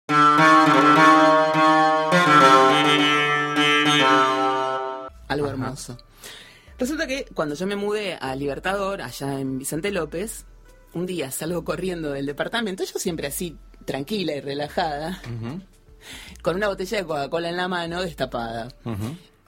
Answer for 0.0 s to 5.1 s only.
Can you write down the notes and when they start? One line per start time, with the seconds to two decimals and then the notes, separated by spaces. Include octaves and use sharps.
0.09 D3
0.38 D#3
0.66 D3
0.74 C3
0.81 D3
0.96 D#3
1.54 D#3
2.12 F3
2.26 D3
2.40 C3
2.70 D3
2.84 D3
2.98 D3
3.56 D3
3.85 D3
3.99 C3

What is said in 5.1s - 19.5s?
algo Ajá. hermoso. Resulta que cuando yo me mudé a Libertador, allá en Vicente López, un día salgo corriendo del departamento, yo siempre así, tranquila y relajada, con una botella de Coca-Cola en la mano destapada.